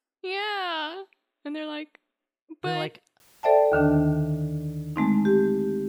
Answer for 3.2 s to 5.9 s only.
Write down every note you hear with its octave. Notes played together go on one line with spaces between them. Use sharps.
A4 C5 D5 E5 G5 A5
D#2 D3 D#3 D4
G#3 A3 C4 D#4
G4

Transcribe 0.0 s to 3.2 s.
Yeah. And they're like, but They're like,